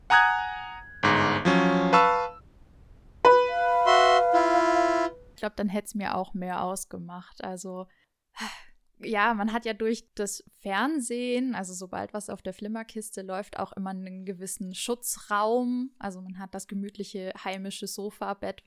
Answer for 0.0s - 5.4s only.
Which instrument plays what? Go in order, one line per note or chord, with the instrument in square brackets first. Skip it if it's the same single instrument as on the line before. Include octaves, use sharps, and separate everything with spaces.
[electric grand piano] F#5 G#5 A#5 D#6 F#6 G#6
G1 G#2
F3 F#3 C#4
B4 F5 A5 C#6 E6
[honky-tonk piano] B4
[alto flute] F5
[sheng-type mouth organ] F#4 E5 C6
E4 F4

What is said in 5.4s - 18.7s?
glaube, dann hätte es mir auch mehr ausgemacht. Also ja, man hat ja durch das Fernsehen, also sobald was auf der Flimmerkiste läuft, auch immer einen gewissen Schutzraum. Also man hat das gemütliche heimische Sofabett,